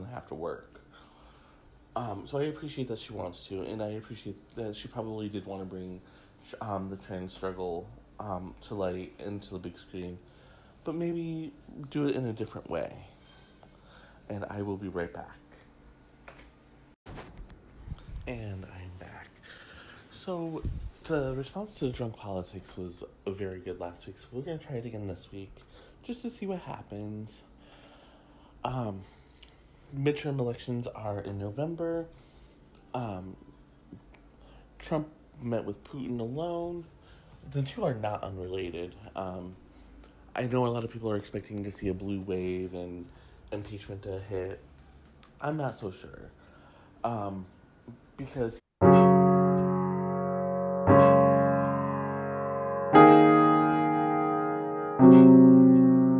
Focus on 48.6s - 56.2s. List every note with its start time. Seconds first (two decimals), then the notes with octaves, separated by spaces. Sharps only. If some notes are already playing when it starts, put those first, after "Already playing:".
48.81 F#2 C#3 F#3 C#4 G#4
50.87 F#2 C#3 G#3 C#4
52.93 D#3 A#3 D#4 G#4
54.99 C3 F#3 C4 F#4